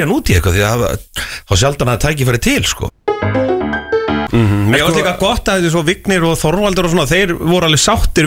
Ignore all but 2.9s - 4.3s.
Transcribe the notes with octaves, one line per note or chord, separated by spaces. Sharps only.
G#4
G#1
C4
F#4
D2
G6
A4
D2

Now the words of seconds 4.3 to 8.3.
Mér finnst líka gott að þessu Vignir og Þorvaldur og svona Þeir voru alveg sáttir